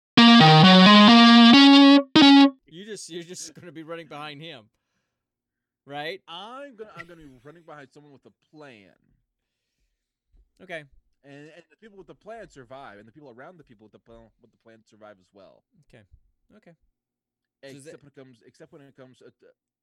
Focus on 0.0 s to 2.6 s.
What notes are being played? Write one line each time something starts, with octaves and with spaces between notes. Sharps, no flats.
A#3
D#3
F#3
G#3
A#3
C#4
D#4
C#4